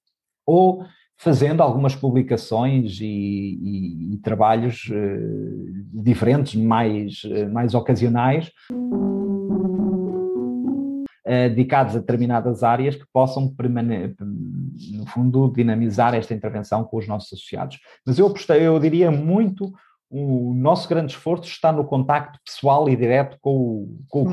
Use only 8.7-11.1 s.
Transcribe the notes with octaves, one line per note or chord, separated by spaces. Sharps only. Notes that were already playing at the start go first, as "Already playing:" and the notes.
Already playing: B3
G3
G3
F#3
F#3
F#4
B3
C#4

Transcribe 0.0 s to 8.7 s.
ou fazendo algumas publicações e, e, e trabalhos uh, diferentes, mais, uh, mais ocasionais,